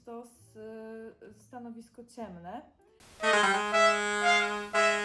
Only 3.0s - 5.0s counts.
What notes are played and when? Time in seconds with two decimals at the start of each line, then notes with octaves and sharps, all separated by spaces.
3.23 A3 D#5
3.33 G#3
3.43 G3
3.53 G#3
3.73 G#3 E5
4.24 F5
4.74 G#3 E5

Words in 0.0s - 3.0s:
to stanowisko ciemne.